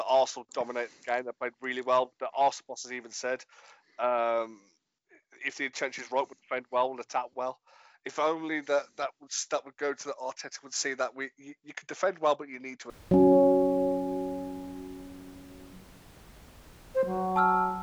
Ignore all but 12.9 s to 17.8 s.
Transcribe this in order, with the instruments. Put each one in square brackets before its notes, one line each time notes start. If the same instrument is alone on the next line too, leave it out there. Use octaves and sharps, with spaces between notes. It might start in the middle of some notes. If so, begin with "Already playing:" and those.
[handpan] F#3 C#4
[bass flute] C5
F#3
[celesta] A5 E6 F6